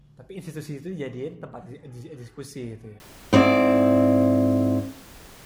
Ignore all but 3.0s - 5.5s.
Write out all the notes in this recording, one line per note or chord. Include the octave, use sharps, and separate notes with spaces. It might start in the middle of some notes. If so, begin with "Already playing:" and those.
G#2 C4 E4 D5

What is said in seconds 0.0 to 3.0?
Tapi institusi itu jadiin tempat di- di- diskusi gitu ya.